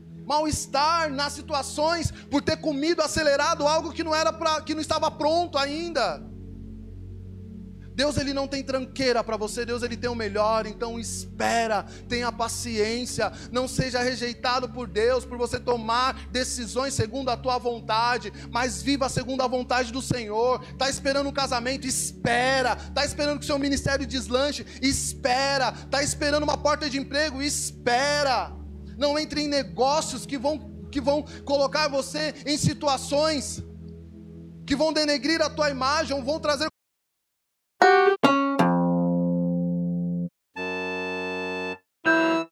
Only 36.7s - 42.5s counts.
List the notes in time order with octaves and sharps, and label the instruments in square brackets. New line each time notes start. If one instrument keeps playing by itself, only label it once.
[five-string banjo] F#4 [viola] G4
[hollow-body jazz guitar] C#4
F2
[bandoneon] F#2 A5
[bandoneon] E3 E6 [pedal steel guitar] F#3 A#3 G6 [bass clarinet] E4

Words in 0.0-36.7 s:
mal-estar nas situações por ter comido acelerado algo que não era para que não estava pronto ainda. Deus ele não tem tranqueira para você, Deus ele tem o melhor, então espera, tenha paciência, não seja rejeitado por Deus por você tomar decisões segundo a tua vontade, mas viva segundo a vontade do Senhor. Tá esperando um casamento, espera. Tá esperando que seu ministério deslanche, espera. Tá esperando uma porta de emprego, espera. Não entre em negócios que vão que vão colocar você em situações que vão denegrir a tua imagem, vão trazer